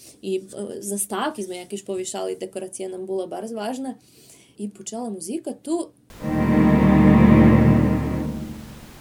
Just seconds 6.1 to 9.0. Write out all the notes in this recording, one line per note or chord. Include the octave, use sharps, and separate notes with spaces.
D2 A#2 D#3 G3 C4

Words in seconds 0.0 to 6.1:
і е, заставки ми якісь повішали, декорація нам була дуже важна і почала музика ту,